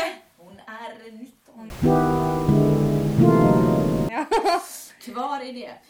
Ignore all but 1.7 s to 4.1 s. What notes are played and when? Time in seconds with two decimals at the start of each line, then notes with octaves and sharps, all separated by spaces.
1.82 D#3 B3 E4 G4
2.48 D3 G#3 E4
3.18 C3 E3 A3 A#3 F4
3.41 F#3 D#4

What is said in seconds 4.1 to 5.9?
Ja. Kvar i det.